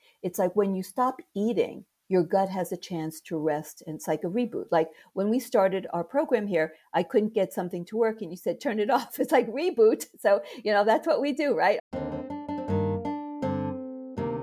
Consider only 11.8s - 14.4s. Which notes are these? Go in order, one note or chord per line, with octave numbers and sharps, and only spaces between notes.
D#2 D3 C4
C4
D4
D4
C4
G2 D#3 A#3
D4
G2 D3 C4
D2 C3 D#3 A#3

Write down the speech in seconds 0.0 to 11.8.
It's like when you stop eating, your gut has a chance to rest and it's like a reboot. Like when we started our program here, I couldn't get something to work and you said, turn it off. It's like reboot. So, you know, that's what we do, right?